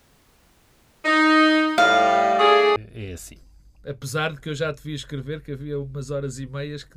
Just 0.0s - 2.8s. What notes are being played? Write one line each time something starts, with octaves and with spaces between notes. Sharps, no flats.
D#4
A2 G3 F5
A3 D4 G#4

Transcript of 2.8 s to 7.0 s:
é assim. Apesar de que eu já te vi escrever que havia umas horas e meias que